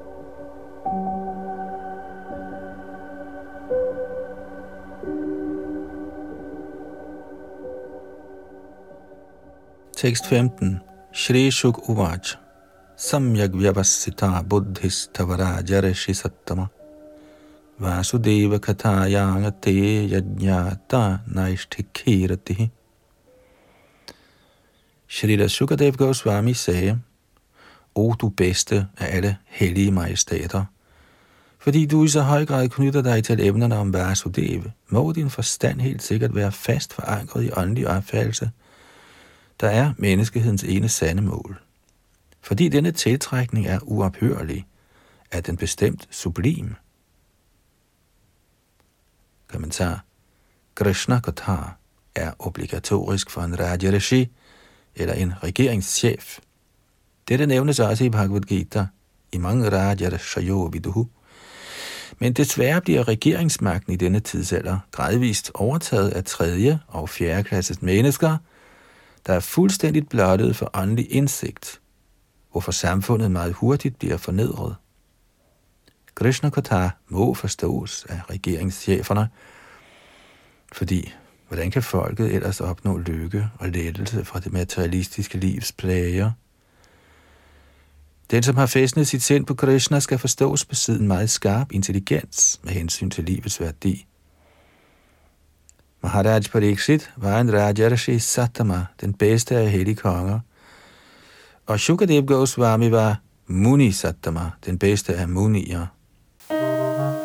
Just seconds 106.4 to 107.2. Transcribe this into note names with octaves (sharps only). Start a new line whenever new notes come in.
D#4
C3
C3
C#3